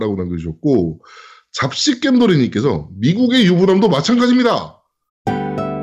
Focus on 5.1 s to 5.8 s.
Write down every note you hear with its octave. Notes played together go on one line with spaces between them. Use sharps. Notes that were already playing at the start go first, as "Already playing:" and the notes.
D2 D3 G3 B3 G5
E5